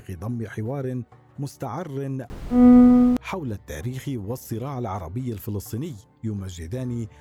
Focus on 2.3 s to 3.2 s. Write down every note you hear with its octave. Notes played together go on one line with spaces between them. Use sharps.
B3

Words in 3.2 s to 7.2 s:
حول التاريخ والصراع العربي الفلسطيني يمجدان